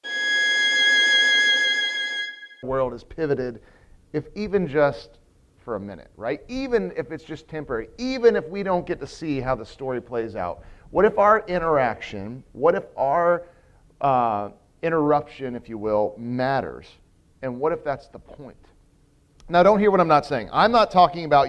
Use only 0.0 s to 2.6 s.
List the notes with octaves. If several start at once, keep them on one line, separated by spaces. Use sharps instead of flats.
G#6 C7